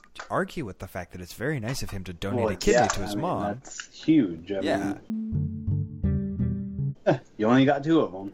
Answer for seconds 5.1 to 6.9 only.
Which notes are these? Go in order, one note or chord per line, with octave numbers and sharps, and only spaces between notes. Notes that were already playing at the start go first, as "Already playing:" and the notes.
Already playing: A3
F#2 D3
G2 D3
E2 C#3 G3
E2 B2 G3
C#3